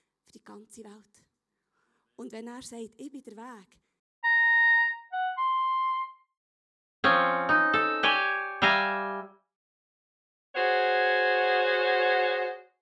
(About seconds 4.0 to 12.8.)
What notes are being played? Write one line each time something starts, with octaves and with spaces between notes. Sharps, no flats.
A#5
F#5
C6
F3 C4 C#4
D#4
A4
G4 C#5 D5 G5 G#5
G3 E5 F5 G#5 A#5
F#4 G#4 C5 C#5 F#5